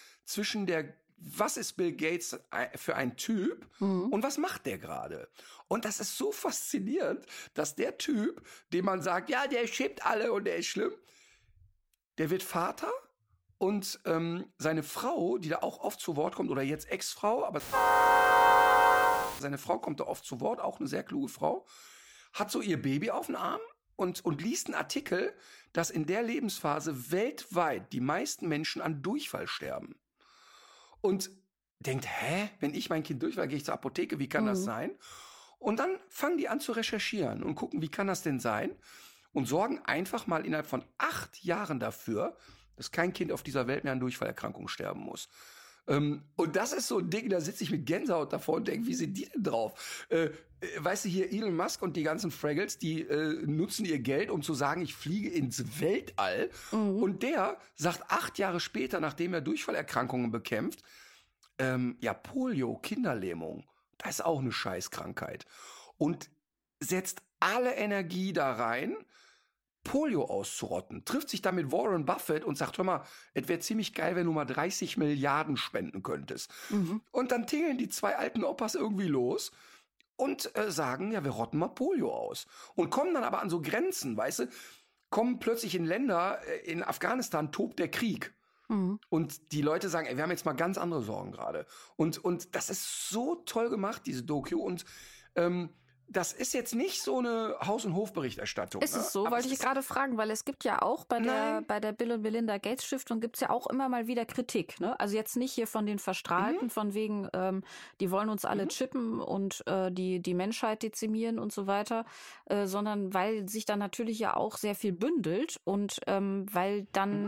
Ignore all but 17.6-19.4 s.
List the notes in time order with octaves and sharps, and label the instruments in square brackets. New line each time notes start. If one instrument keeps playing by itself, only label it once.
[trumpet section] C#4 D#4 F#4 G#4 A#4 C5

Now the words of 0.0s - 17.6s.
zwischen der was ist Bill Gates für ein Typ mhm. und was macht der gerade? Und das ist so faszinierend, dass der Typ, dem man sagt, ja, der schiebt alle und der ist schlimm, der wird Vater und ähm, seine Frau, die da auch oft zu Wort kommt, oder jetzt Ex-Frau, aber